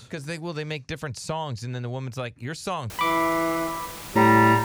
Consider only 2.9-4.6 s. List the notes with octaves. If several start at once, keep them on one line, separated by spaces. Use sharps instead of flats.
E3 B5 D6
A2 G3 A#5